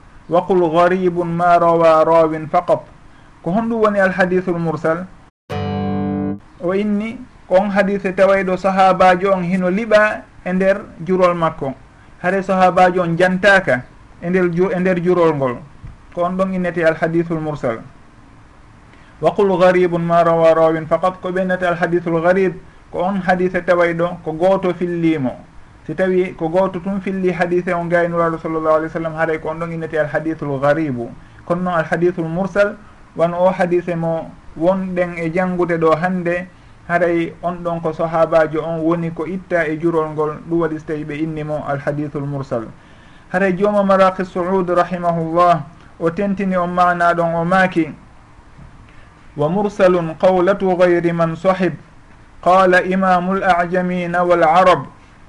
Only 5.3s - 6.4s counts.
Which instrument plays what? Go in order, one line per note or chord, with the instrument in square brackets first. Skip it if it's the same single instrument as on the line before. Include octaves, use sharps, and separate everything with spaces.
[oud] E2 G2 D3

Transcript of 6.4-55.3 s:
o inni ko on hadise tawayɗo sahabajo on hino liɓa e nder jurol makko. Haare sahabajo on jantaka e nder e nder jurol ngol. Ko on ɗon innete alhadithul mursal. Wa qul garibun ma rawa rawin faqat ko ɓennete alhadithul garib ko on hadise tawayɗo ko goto fillimo si tawi ko gooto tun filli hadise on gaynuraɗo sallllahu alih w sallam haray ko on ɗon innete alhadisul garibu kono noon alhadisul mursal wan o hadise mo wonɗen e janngude ɗo hannde haray e on ɗon ko sahabajo on woni ko itta e jurol ngol ɗum waɗi so tawi ɓe innimo alhadithul mursal. Haray e jooma maraki saud rahimahullah o tentini on mana ɗon o maaki wa mursalun qawlatu gayri man sahib qala imamu l ajamina wal arab